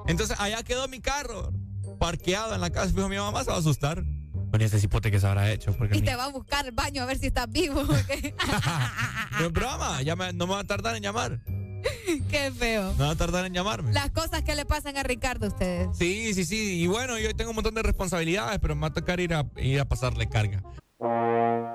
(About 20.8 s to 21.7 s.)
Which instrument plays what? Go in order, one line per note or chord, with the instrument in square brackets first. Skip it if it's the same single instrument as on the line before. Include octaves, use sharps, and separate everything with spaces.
[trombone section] A#2